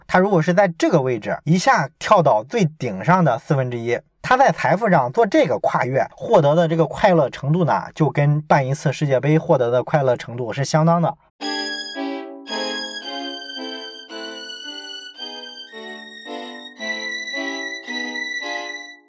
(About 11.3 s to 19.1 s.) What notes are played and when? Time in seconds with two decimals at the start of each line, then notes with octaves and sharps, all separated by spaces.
11.41 A3 D4 G4 G#6
11.95 C#4 E4 G4
12.48 A3 C4 D#4 G#4 G#6
13.03 C#4 F4 G#4 G6
13.56 C4 E4 A4
14.10 A3 C4 E4 A4 F#6
14.64 D4 G4
15.18 B3 D#4 G#4 G6
15.71 A3 D4 F#4 A#6
16.25 B3 D4 F4 A4
16.79 A3 C4 E4 B6
17.33 C#4 E4 G4
17.87 B3 D#4 G#4 B6
18.41 D4 F4 G#4